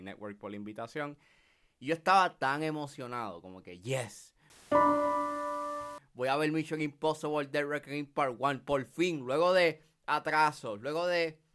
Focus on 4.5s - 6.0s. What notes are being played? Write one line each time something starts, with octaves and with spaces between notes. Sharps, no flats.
D4 B5